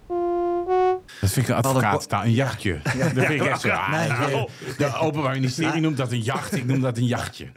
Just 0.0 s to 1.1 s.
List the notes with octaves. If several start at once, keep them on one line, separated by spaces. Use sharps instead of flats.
F4
F#4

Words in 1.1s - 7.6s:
dat vind ik een advocaat, een jachtje. Dat vind ik echt zo. ah, Nee, nou, de Openbaar Ministerie noemt dat een jacht. Ik noem dat een jachtje.